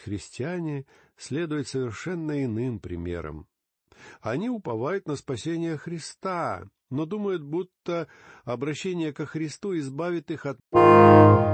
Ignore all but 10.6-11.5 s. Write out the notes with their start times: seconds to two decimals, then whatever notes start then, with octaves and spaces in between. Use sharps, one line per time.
10.75 G#2 D#3 F4